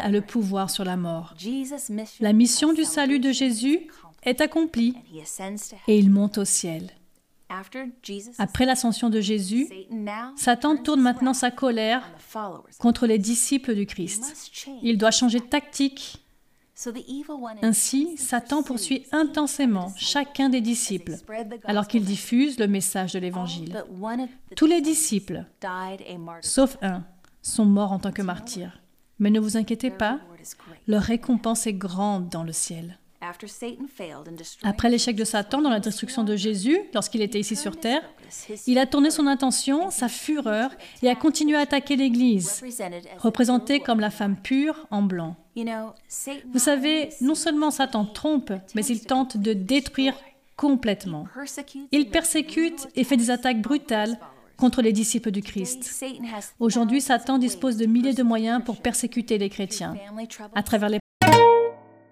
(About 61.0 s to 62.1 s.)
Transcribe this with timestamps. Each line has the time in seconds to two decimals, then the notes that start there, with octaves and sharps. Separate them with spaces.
61.22 F#4
61.27 D#4
61.32 A#4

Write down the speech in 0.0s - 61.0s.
a le pouvoir sur la mort. La mission du salut de Jésus est accomplie et il monte au ciel. Après l'ascension de Jésus, Satan tourne maintenant sa colère contre les disciples du Christ. Il doit changer de tactique. Ainsi, Satan poursuit intensément chacun des disciples alors qu'il diffuse le message de l'Évangile. Tous les disciples, sauf un, sont morts en tant que martyrs. Mais ne vous inquiétez pas, leur récompense est grande dans le ciel. Après l'échec de Satan dans la destruction de Jésus, lorsqu'il était ici sur terre, il a tourné son intention, sa fureur, et a continué à attaquer l'Église, représentée comme la femme pure en blanc. Vous savez, non seulement Satan trompe, mais il tente de détruire complètement. Il persécute et fait des attaques brutales contre les disciples du Christ. Aujourd'hui, Satan dispose de milliers de moyens pour persécuter les chrétiens, à travers les